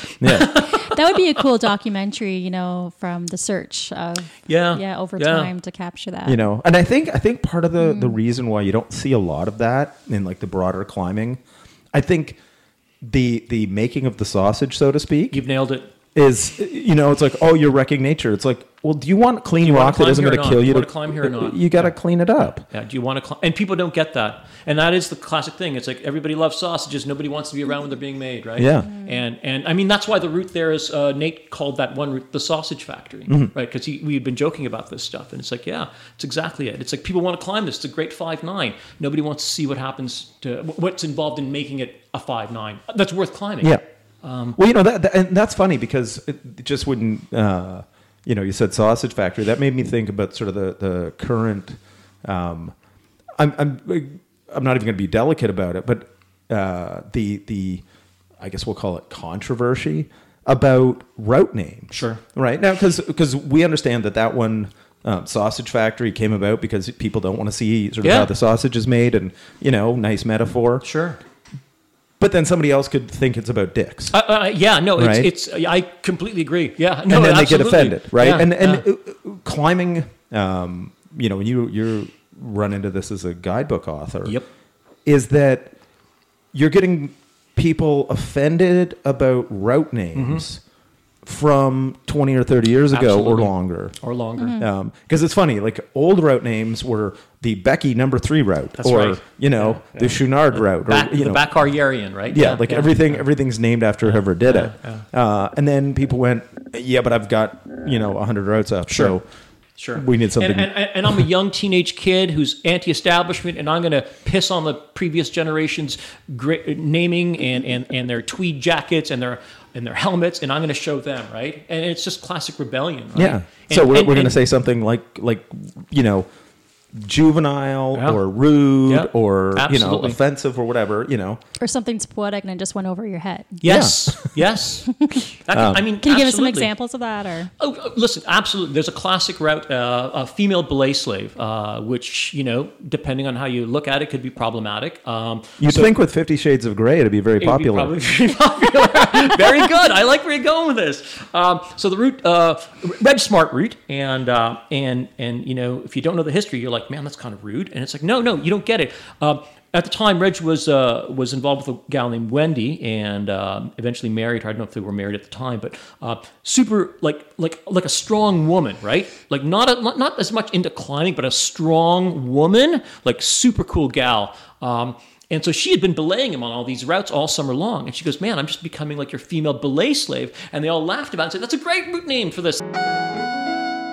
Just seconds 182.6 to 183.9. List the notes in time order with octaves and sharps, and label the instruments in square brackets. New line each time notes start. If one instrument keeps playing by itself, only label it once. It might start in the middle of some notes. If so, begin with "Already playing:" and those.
Already playing: [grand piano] E3 F#3 G#3
[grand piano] G#3 [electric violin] F#5
[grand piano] E3
E3
G#3
A3
[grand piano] B3 [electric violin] F#5
[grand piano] C#4
E4